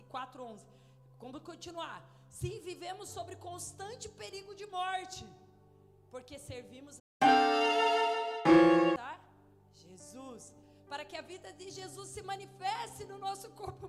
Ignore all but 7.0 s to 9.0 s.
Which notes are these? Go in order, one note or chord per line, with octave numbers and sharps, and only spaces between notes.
C4 D4 A4 F5 G5 A#5
E3 F3 C#5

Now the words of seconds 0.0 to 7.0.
4:11. Como continuar? Sim, vivemos sobre constante perigo de morte, porque servimos